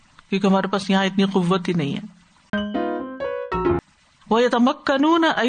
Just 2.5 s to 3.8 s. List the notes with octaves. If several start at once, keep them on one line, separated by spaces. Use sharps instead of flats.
G#3 G6 F#7
B3 D#4 F4
C4
B4 C#5
A#1 F#4 A#5 E6
E2 C#3 C#4 F4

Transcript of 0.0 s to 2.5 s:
کیونکہ ہمارے پاس یہاں اتنی قوت ہی نہیں ہے۔